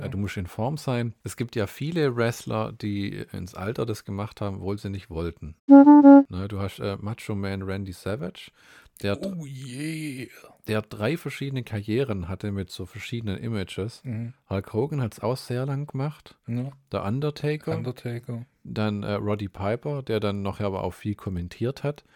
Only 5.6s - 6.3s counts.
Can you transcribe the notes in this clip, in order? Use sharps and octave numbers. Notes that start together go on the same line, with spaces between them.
C#4
D4
C#4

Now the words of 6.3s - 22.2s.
Ne? Du hast äh, Macho Man Randy Savage, der, oh yeah. der drei verschiedene Karrieren hatte mit so verschiedenen Images. Mhm. Hulk Hogan hat es auch sehr lang gemacht. Ja. Der Undertaker. Undertaker. Dann äh, Roddy Piper, der dann nachher aber auch viel kommentiert hat.